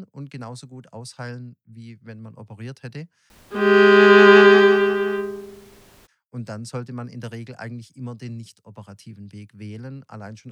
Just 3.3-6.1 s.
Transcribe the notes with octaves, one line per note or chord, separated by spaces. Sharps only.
G#3 G4